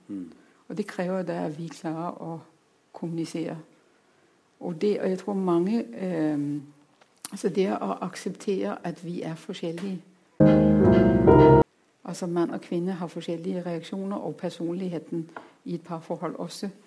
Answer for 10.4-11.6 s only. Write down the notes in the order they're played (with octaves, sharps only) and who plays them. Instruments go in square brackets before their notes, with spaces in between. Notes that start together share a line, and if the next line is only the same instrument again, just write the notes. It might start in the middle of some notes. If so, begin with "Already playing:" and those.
Already playing: [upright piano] D#2 D#3 G#3 C5
C2 A#2 F#3
C#2 C3 D#3 A#4